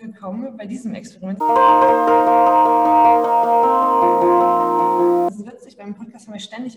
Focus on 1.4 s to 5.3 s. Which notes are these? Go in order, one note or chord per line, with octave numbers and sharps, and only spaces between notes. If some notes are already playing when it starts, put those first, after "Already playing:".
Already playing: D#4 A#4
A#3
C5
D#4
C5
A#3
D#4 A#4
A#3
D#4
A#3
D#4
A#3
D#4
A#3
C4
D#4
F3
F3
C4
D#4
F3
F3